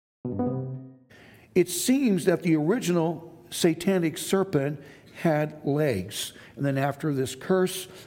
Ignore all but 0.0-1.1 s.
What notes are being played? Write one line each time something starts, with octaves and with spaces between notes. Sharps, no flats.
B2
G2
B3
C3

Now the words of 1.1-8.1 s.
It seems that the original satanic serpent had legs. And then after this curse,